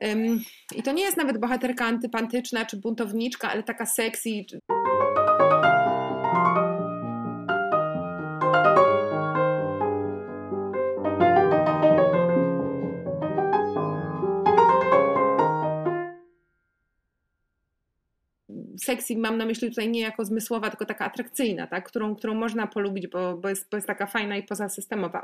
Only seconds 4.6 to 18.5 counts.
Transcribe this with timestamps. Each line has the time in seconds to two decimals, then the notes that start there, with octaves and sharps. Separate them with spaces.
4.69 G3 A#4 A#5
4.85 C5 C6
4.93 G#2
5.00 C#5 C#6
5.15 G#2 D#5 D#6
5.27 D#5 D#6
5.39 D#3 C#5 C#6
5.51 D#5 D#6
5.62 C2 F5 F6
5.86 C2
6.10 C2
6.24 A#5
6.32 F3 C6
6.45 C#6
6.55 G3 D#5 D#6
6.78 A#1
7.02 A#2
7.25 A#1
7.48 G3 F5 F6
7.72 D#3 D#5 D#6
7.95 F2
8.19 D#3
8.41 D#3 C5 C6
8.53 F5 F6
8.64 G3 D#5 D#6
8.76 C#5 C#6
8.87 G#2
9.11 D#3
9.35 D#3 C5 C6
9.58 G2
9.80 G2 G#4 G#5
10.05 G1
10.28 G1
10.51 G3
10.73 G3 C5
10.97 G2
11.04 D#4 D#5
11.20 F1 F4 F5
11.36 G4 G5
11.43 D#2
11.51 D#4 D#5
11.66 D#2 D#4 D#5
11.82 D#4 D#5
11.90 F1
11.98 C#5
12.13 F3 C5
12.29 C5
12.36 C#3
12.60 F1
12.83 F1
13.06 G#1 C#5
13.21 D#4 D#5
13.29 G3
13.37 G4 G5
13.53 G2 G#4 G#5
13.76 G#1
13.99 F2
14.22 G3
14.46 F2 G#4 G#5
14.57 A#4 A#5
14.69 G3 C5 C6
14.81 C5 C6
14.92 C#2 C#5 C#6
15.15 C#2 C5 C6
15.38 D#3 A#4 A#5
15.62 D#3 D#4 D#5
15.85 F4 F5